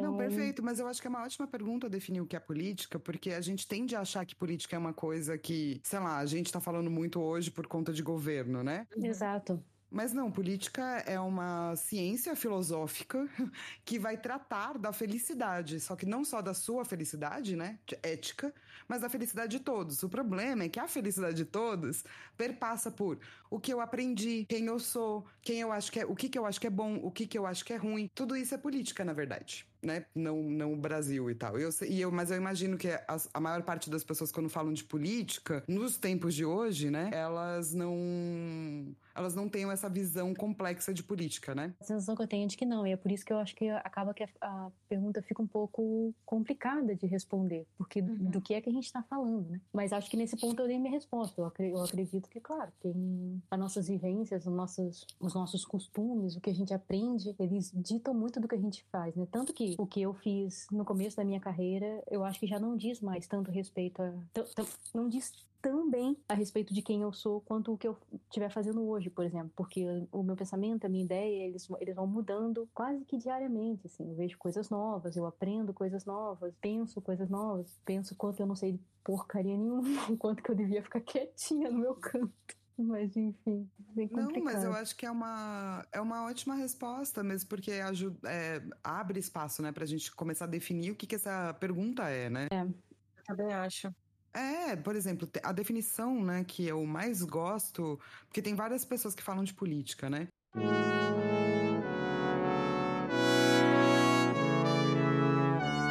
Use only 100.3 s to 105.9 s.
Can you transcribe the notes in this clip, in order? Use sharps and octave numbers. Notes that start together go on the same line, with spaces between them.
A2 E3 G#3 F#4
A4
D2 C#3 F#3 B3 B4
A4
B2 F#3 C#4 E4 B4
C#5
C#3 E3 A3 C#5
D5
E5
D2 D3 F#5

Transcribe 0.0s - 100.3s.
Não, perfeito. Mas eu acho que é uma ótima pergunta definir o que é política, porque a gente tende a achar que política é uma coisa que, sei lá, a gente tá falando muito hoje por conta de governo, né? Exato. Mas não, política é uma ciência filosófica que vai tratar da felicidade, só que não só da sua felicidade, né, ética, mas da felicidade de todos. O problema é que a felicidade de todos perpassa por o que eu aprendi, quem eu sou, quem eu acho que é, o que que eu acho que é bom, o que que eu acho que é ruim. Tudo isso é política, na verdade né? Não, não o Brasil e tal. Eu, e eu, mas eu imagino que a, a, maior parte das pessoas, quando falam de política, nos tempos de hoje, né? Elas não. Elas não têm essa visão complexa de política, né? A sensação que eu tenho é de que não. E é por isso que eu acho que acaba que a, a pergunta fica um pouco complicada de responder. Porque uhum. do que é que a gente está falando, né? Mas acho que nesse ponto eu dei minha resposta. Eu, acredito, eu acredito que, claro, tem as nossas vivências, os nossos, os nossos costumes, o que a gente aprende, eles ditam muito do que a gente faz, né? Tanto que o que eu fiz no começo da minha carreira, eu acho que já não diz mais tanto respeito a. Não diz tão bem a respeito de quem eu sou quanto o que eu estiver fazendo hoje, por exemplo. Porque o meu pensamento, a minha ideia, eles, eles vão mudando quase que diariamente, assim. Eu vejo coisas novas, eu aprendo coisas novas, penso coisas novas, penso quanto eu não sei porcaria nenhuma, quanto que eu devia ficar quietinha no meu canto. Mas enfim, bem complicado. Não, mas eu acho que é uma, é uma ótima resposta mesmo, porque ajuda, é, abre espaço, né, pra gente começar a definir o que, que essa pergunta é, né? É, eu também acho. É, por exemplo, a definição, né, que eu mais gosto, porque tem várias pessoas que falam de política, né?